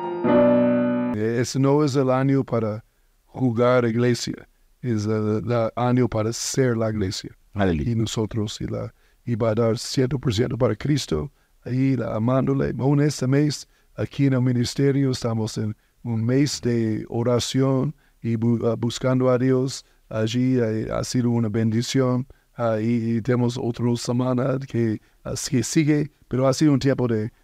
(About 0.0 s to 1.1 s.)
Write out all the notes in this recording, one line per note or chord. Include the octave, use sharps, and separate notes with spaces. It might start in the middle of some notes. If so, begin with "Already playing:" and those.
Already playing: F3 A#5
B2 F#3 D4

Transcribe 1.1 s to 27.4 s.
Ese no es el año para jugar iglesia, es el, año para ser la iglesia. Y nosotros, y, la, y va a dar 100% para Cristo ahí amándole. En este mes, aquí en el ministerio, estamos en un mes de oración y ah, buscando a Dios. Allí eh, ha sido una bendición. Uh, y, tenemos otra semana que, uh, que, sigue, pero ha sido un tiempo de,